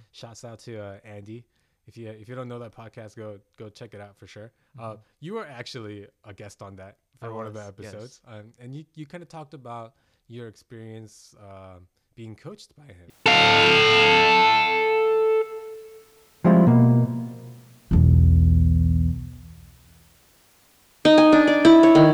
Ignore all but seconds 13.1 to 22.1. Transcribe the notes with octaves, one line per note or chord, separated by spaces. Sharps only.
A4 F5
F3 G3 G#3 C4 E4 F4
B2 A#3
B1 E2
D#4
G#5
D4
D5
E4
C#5
D#3